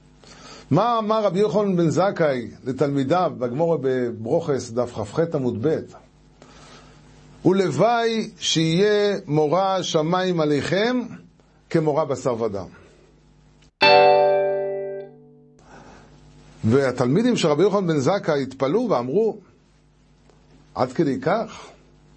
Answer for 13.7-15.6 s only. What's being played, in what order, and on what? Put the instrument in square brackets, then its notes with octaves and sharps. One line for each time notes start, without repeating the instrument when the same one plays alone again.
[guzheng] D3 B3 D4 [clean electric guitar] G4 D5 A5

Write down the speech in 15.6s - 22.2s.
והתלמידים של רבי יוחנן בן זכאי התפלאו ואמרו, עד כדי כך?